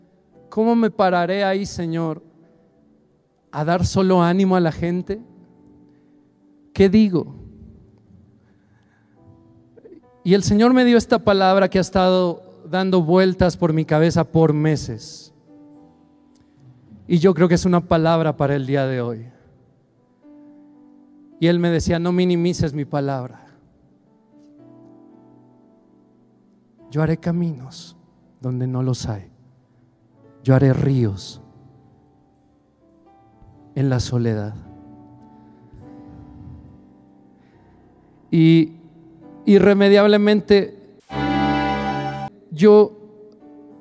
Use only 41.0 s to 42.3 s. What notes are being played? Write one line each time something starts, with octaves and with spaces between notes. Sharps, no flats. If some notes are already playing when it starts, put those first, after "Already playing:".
C#2 D4 E4 G#4 G5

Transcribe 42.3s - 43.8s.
yo